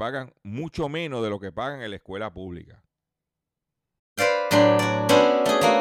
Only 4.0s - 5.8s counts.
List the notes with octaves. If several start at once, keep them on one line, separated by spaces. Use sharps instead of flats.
B4 C5 D5 F5 G5
A2 F#3 D4 G4 C6
F#4 D5
B3 C#4 D4 E4 F#4 C5
A3 G#4
A3 A#3 F#4